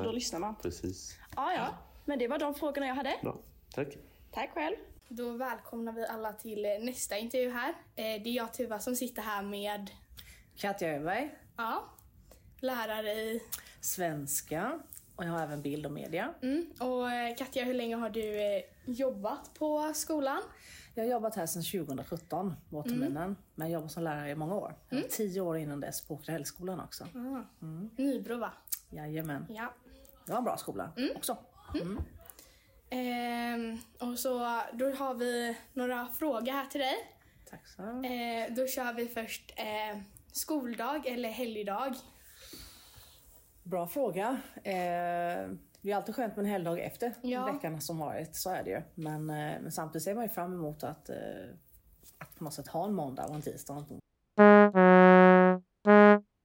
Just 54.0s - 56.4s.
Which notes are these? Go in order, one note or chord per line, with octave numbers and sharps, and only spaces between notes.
G#3
F#3
G#3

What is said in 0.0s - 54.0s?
då lyssnar man. Precis. Ja, ja. Men det var de frågorna jag hade. Bra. Tack. Tack själv. Då välkomnar vi alla till eh, nästa intervju här. Eh, Det är jag Tuva som sitter här med Katja Öberg, ja, lärare i... svenska och jag har även bild och media. Mm. Och Katja, hur länge har du jobbat på skolan? Jag har jobbat här sedan 2017, vårterminen, men jag jobbat som lärare i många år. Var Tio år innan dess på Åkerhällsskolan också. Nybro va? Jajamän. Ja. Det var en bra skola också. Ehm, och så då har vi några frågor här till dig. Tack så Eh, då kör vi först eh, skoldag eller helgdag. Bra fråga. Eh, det är alltid skönt med en helgdag efter Ja. veckan som varit, så är det ju. Men, eh, men samtidigt ser man ju fram emot att eh, att på något sätt ha en måndag och en tisdag